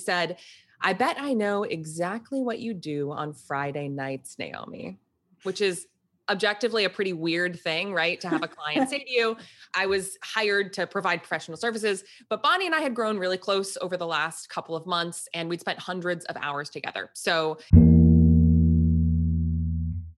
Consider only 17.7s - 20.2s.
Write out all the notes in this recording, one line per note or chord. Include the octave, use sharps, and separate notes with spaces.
E2 A#3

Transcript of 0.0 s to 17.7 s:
said, I bet I know exactly what you do on Friday nights, Naomi, which is objectively a pretty weird thing, right? To have a client say to you, I was hired to provide professional services, but Bonnie and I had grown really close over the last couple of months and we'd spent hundreds of hours together. So